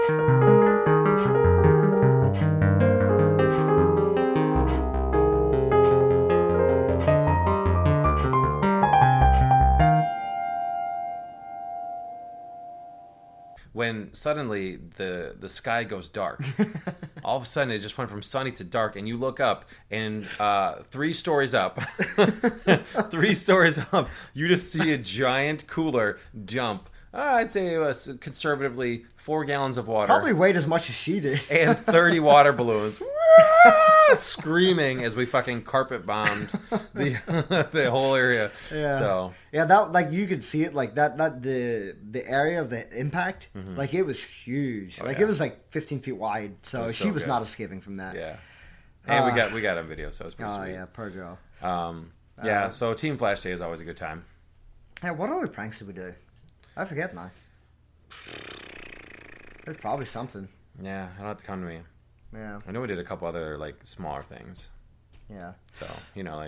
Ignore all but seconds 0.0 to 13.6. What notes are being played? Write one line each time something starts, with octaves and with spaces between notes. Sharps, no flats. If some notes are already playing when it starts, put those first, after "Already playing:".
Already playing: A#4
D#3
A#4
C3
G#4
G#3 A#4
G#4
D4 A#4
D#3 G#4
G3 G#4
C3 G#4
A#4
F2
G4
D#3 G#4
G#4
G3
A#4
C3
G2
D#3
G2
A#3 C5
G2
G#4
D#3
C4 G4
D#3
G#4
F2
G3
C4
D#3
C2
C3
C2
D#3 G#4
C2
C3
F2 G#4
C3
G#4
F2
F3 G#4
F2 A#4
C5
C3
F2 D5
D3 D#5
F2 A#5
G3 C6
F2
D6
D3
D2 D6
C3
C6
D2
G3 A#5
D2 G#5
G5
C3 G#5
C2 G5
C3
G5
C2
D#3 F5